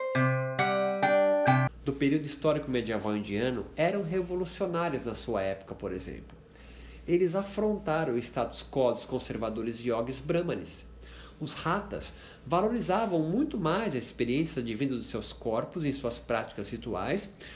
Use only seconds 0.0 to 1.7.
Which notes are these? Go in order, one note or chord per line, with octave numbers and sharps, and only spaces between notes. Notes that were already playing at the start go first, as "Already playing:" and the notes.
Already playing: C5
C3
G3 F#5
D4 G5
C3 G5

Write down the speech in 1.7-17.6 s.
do período histórico medieval indiano eram revolucionários na sua época, por exemplo. Eles afrontaram o status quo dos conservadores yogis brahmanes. Os ratas valorizavam muito mais a experiência divina dos seus corpos em suas práticas rituais